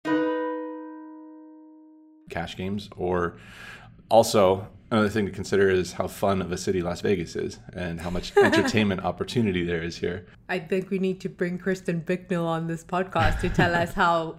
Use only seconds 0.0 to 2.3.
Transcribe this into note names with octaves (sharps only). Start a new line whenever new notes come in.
D#4 B4